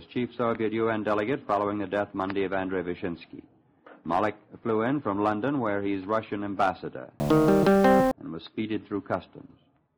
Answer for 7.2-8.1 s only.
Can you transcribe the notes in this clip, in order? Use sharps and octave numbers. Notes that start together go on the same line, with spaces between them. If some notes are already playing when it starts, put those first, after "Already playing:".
Already playing: D2
D#3
G3
G3
C4